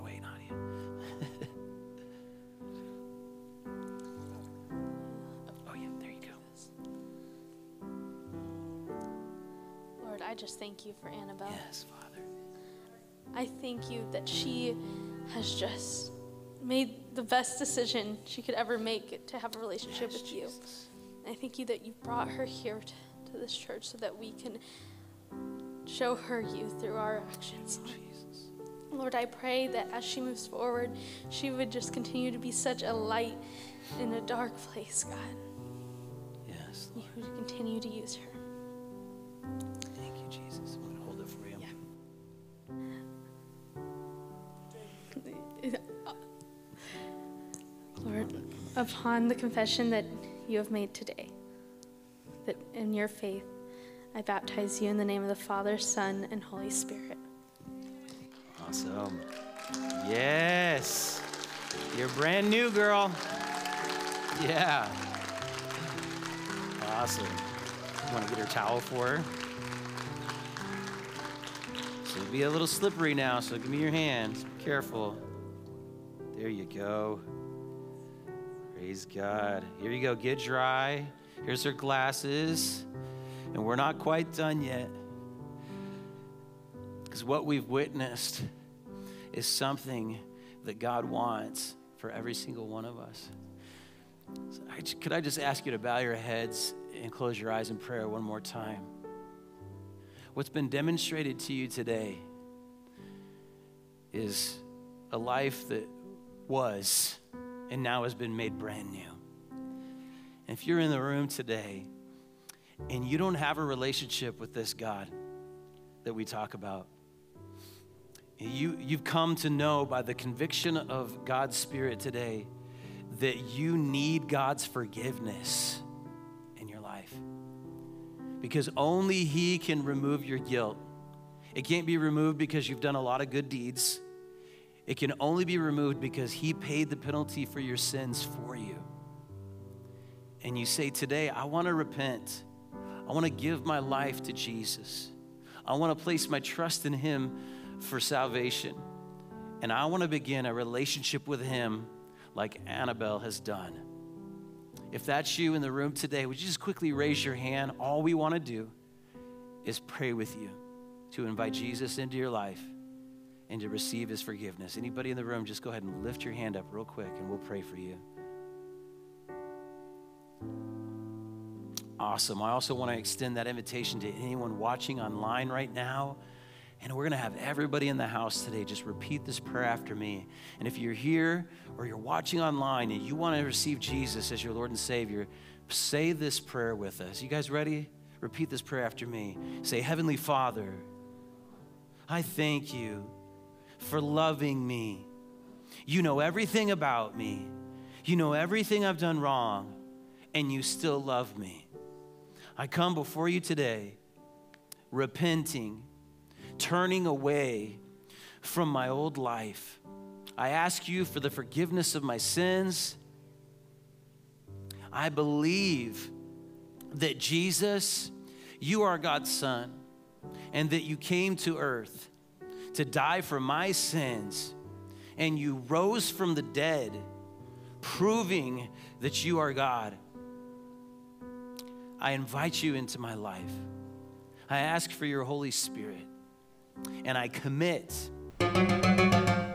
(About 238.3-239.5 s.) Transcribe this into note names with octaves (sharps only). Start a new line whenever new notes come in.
F3
F#3
F3
F#3
F#3
F3
F3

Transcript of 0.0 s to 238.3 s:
away, Nadia. oh, yeah. There you go. Lord, I just thank you for Annabelle. Yes, Father. I thank you that she has just made the best decision she could ever make to have a relationship Yes, with you. Jesus. I thank you that you brought her here to, this church so that we can show her you through our actions. Jesus. Lord, I pray that as she moves forward, she would just continue to be such a light in a dark place, God. Yes, Lord. You would continue to use her. Thank you, Jesus. I'm going to hold it for you. Yeah. Lord, upon the confession that you have made today, that in your faith, I baptize you in the name of the Father, Son, and Holy Spirit. Awesome. Yes. You're brand new, girl. Yeah. Awesome. Want to get her towel for her? She'll be a little slippery now, so give me your hands. Be careful. There you go. Praise God. Here you go. Get dry. Here's her glasses. And we're not quite done yet. Because what we've witnessed is something that God wants for every single one of us. So I, could I just ask you to bow your heads and close your eyes in prayer one more time? What's been demonstrated to you today is a life that was and now has been made brand new. If you're in the room today and you don't have a relationship with this God that we talk about, you, you've come to know by the conviction of God's Spirit today that you need God's forgiveness in your life. Because only He can remove your guilt. It can't be removed because you've done a lot of good deeds. It can only be removed because He paid the penalty for your sins for you. And you say, Today, I want to repent. I want to give my life to Jesus. I want to place my trust in Him for salvation. And I want to begin a relationship with Him like Annabelle has done. If that's you in the room today, would you just quickly raise your hand? All we want to do is pray with you to invite Jesus into your life and to receive his forgiveness. Anybody in the room, just go ahead and lift your hand up real quick and we'll pray for you. Awesome. I also want to extend that invitation to anyone watching online right now. And we're going to have everybody in the house today just repeat this prayer after me. And if you're here or you're watching online and you want to receive Jesus as your Lord and Savior, say this prayer with us. You guys ready? Repeat this prayer after me. Say, Heavenly Father, I thank you for loving me. You know everything about me. You know everything I've done wrong, and you still love me. I come before you today repenting, turning away from my old life. I ask you for the forgiveness of my sins. I believe that Jesus, you are God's Son, and that you came to earth to die for my sins, and you rose from the dead, proving that you are God. I invite you into my life. I ask for your Holy Spirit, and I commit